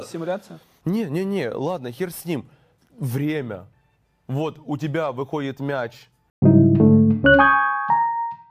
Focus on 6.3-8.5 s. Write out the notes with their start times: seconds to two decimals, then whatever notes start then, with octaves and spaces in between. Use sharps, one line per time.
6.42 G#2 C#3 F#3 G3 D#4 E4
6.80 G#2 D3 A3
7.23 C#2 C#4 C#5 F#6
7.39 G#5 C#6 D#6 G6 G#6
7.90 A#5